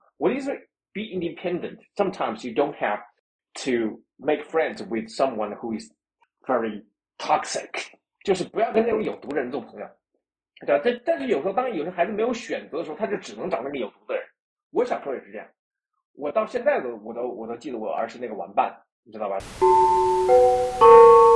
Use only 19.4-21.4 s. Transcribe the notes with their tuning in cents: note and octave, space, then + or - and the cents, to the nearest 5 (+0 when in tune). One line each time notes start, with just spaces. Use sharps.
F#4 +0 A5 +25
B4 +15 F#5 +30
A#4 +0 A5 +40 C#6 +0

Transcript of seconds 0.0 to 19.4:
我的意思是，be independent. Sometimes you don't have to make friends with someone who is very toxic. 就是不要跟那种有毒的人做朋友，对吧？但但是有时候，当有些孩子没有选择的时候，他就只能找那个有毒的人。我小时候也是这样。我到现在都，我都，我都记得我儿时那个玩伴，你知道吧？